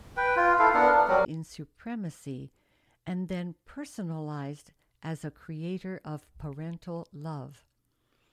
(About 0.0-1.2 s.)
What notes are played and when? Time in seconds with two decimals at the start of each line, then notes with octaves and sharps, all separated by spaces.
0.17 B4 G5
0.36 F4
0.59 E4 A4 F5
0.74 B3 D4 A#4 F#5
0.89 D4
1.08 F#3 G3 A#4